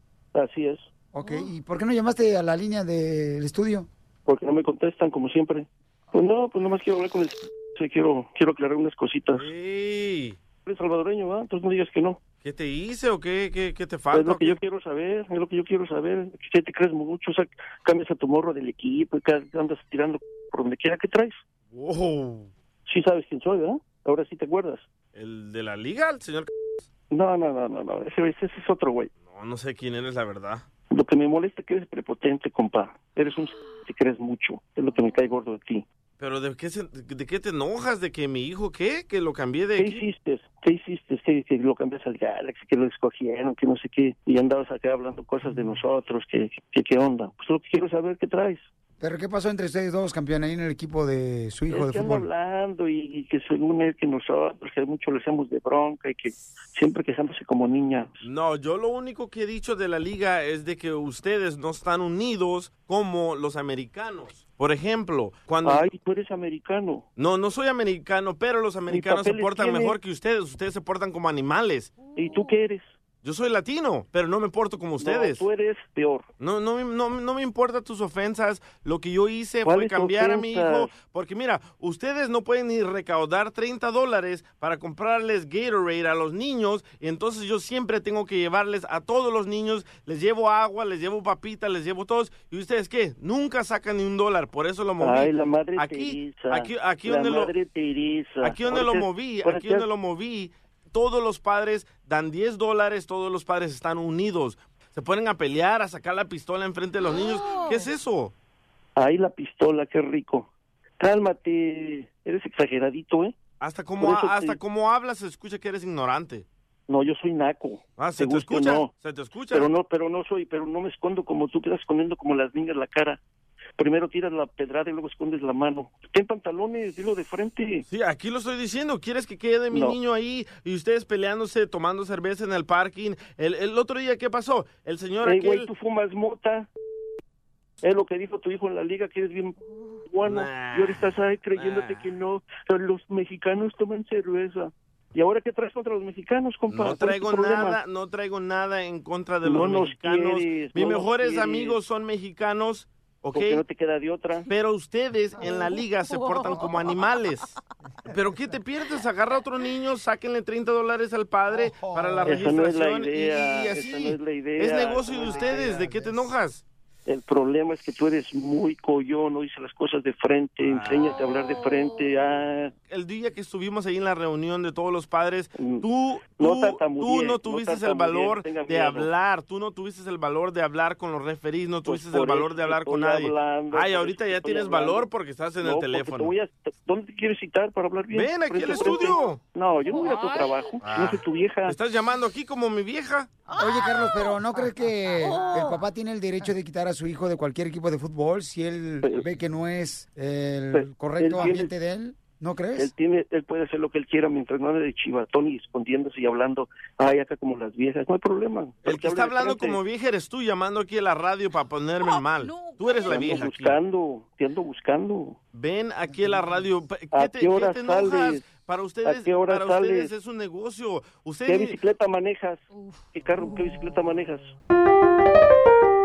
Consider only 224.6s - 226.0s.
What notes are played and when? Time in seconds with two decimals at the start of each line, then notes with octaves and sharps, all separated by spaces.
224.70 F4
224.86 G4
225.02 F4
225.18 G4
225.26 D5
225.35 D#5
225.42 D5
225.50 C5
225.66 A#4
225.82 G4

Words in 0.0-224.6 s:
Así es, Ok, ¿y por qué no llamaste a la línea del estudio? porque no me contestan como siempre. Pues no, pues nomás quiero hablar con el... sí, Quiero, quiero aclarar unas cositas. Sí. Eres salvadoreño, ¿va? Entonces no digas que no. ¿Qué te hice o qué, qué, qué te Es falta? lo o que yo quiero saber, es lo que yo quiero saber. Si te crees mucho, o sea, cambias a tu morro del equipo y andas tirando por donde quiera que traes. Wow. Sí sabes quién soy, ¿verdad? Ahora sí te acuerdas. ¿El de la liga, el señor? No, no, no, no, no. Ese, ese es otro güey. No, no sé quién eres, la verdad. Lo que me molesta es que eres prepotente, compa. Eres un si crees mucho. Es lo que me cae gordo de ti. ¿Pero de qué, se- de qué te enojas? ¿De que mi hijo qué? ¿Que lo cambié de ¿Qué aquí? hiciste? ¿Qué hiciste? Que, que lo cambias al Galaxy, que lo escogieron, que no sé qué. Y andabas acá hablando cosas de nosotros, que, que qué onda. Pues lo que quiero saber, ¿qué traes? ¿Pero qué pasó entre ustedes dos, campeón, ahí en el equipo de su hijo Es de que fútbol? hablando y, y que según él que nosotros, que mucho le hacemos de bronca y que siempre quejándose como niña. No, yo lo único que he dicho de la liga es de que ustedes no están unidos como los americanos. Por ejemplo, cuando... Ay, tú eres americano. No, no soy americano, pero los americanos se portan mejor que ustedes. Ustedes se portan como animales. ¿Y tú qué eres? Yo soy latino, pero no me porto como ustedes. No, tú eres peor. No, no, me- no, no me importa tus ofensas. Lo que yo hice ¿Cuáles fue cambiar a mi hijo. Porque mira, ustedes no pueden ni recaudar 30 dólares para comprarles Gatorade a los niños. Y entonces yo siempre tengo que llevarles a todos los niños. Les llevo agua, les llevo papita, les llevo todos. ¿Y ustedes qué? Nunca sacan ni un dólar. Por eso lo moví. Ay, la madre aquí, aquí, aquí la donde lo, madre. Aquí donde lo moví, aquí donde lo moví, todos los padres dan 10 dólares, todos los padres están unidos. Se ponen a pelear, a sacar la pistola enfrente de los niños. ¿Qué es eso? Ay, la pistola, qué rico. Cálmate, eres exageradito, ¿eh? Hasta como, te- hasta como hablas se escucha que eres ignorante. No, yo soy naco. Ah, se te escucha, no. se te escucha. Pero no, pero no soy, pero no me escondo como tú quedas escondiendo como las niñas la cara. Primero tiras la pedrada y luego escondes la mano. Ten pantalones, dilo de frente. Sí, aquí lo estoy diciendo. ¿Quieres que quede mi No. niño ahí y ustedes peleándose, tomando cerveza en el parking? El, el otro día, ¿qué pasó? El señor Ey, aquel... güey, tú fumas mota. Es lo que dijo tu hijo en la liga, que eres bien bueno. Nah, y ahora estás ahí creyéndote nah. que no. Los mexicanos toman cerveza. ¿Y ahora qué traes contra los mexicanos, compa? No ¿Cuál es tu traigo nada, no traigo nada en contra de No los nos mexicanos. quieres, Mis no mejores amigos son mexicanos, ¿ok? Porque no te queda de otra. Pero ustedes en la liga se portan como animales. ¿Pero qué te pierdes? Agarra a otro niño, sáquenle 30 dólares al padre para la Esa no es la registración y- esa así. no es la idea, Es negocio de ustedes, idea. ¿de qué te enojas? El problema es que tú eres muy collón, no dices las cosas de frente, enséñate a hablar de frente. Ah, El día que estuvimos ahí en la reunión de todos los padres, Mm. tú, No tú, tú no no tuviste el valor de hablar, tú no tuviste el valor de hablar con los referís, no Pues tuviste el valor de hablar con nadie. hablando, Ay, ahorita ya tienes hablando. valor porque estás en no, el te teléfono. voy a- ¿Dónde te quieres citar para hablar bien? Ven aquí Frente al estudio. No, yo no voy a tu trabajo, Ah. no soy tu vieja. ¿Me estás llamando aquí como mi vieja? Oye, Carlos, pero ¿no crees que el papá tiene el derecho de quitar a su hijo de cualquier equipo de fútbol si él Pero- ve que no es el Pero correcto él tiene- ambiente de él? ¿No Él crees? tiene, él puede hacer lo que él quiera mientras no ande de chivatón y escondiéndose y hablando, ay, acá como las viejas, no hay problema. El que está hablando como vieja eres tú llamando aquí a la radio para ponerme mal. Tú eres la Te vieja ando aquí. buscando, te ando buscando. Ven aquí a la radio. ¿Qué ¿A te, qué hora qué te enojas? sales? Para ustedes, ¿A qué hora para sales? ustedes es un negocio. ¿Qué Ustedes bicicleta manejas? ¿Qué carro, qué bicicleta manejas?